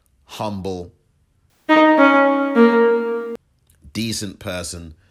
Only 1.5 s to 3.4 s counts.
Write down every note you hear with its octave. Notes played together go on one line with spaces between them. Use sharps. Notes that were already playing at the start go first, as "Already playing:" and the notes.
D#4
C#4
A#3